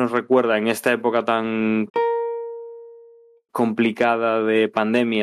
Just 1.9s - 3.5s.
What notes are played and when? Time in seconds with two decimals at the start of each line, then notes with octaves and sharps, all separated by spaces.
1.96 A#4